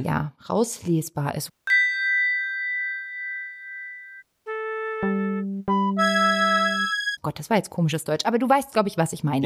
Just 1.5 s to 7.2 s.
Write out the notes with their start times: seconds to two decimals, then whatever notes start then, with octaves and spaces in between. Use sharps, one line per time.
1.67 G6 B6
4.46 A4
5.03 G3
5.68 G3 B5
5.98 E5 E6 G#6